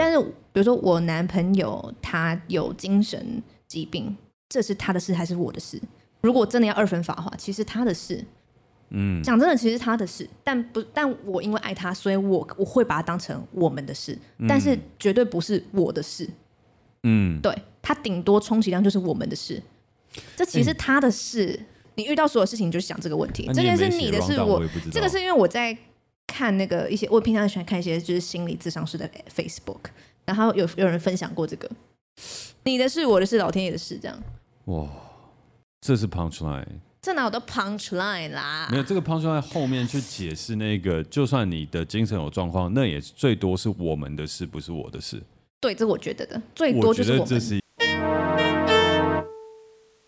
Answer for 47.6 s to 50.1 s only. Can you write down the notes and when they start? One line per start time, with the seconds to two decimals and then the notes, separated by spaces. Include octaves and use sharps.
47.80 F2 D#3 A3 D#4 A#4
48.38 A#4
48.67 A4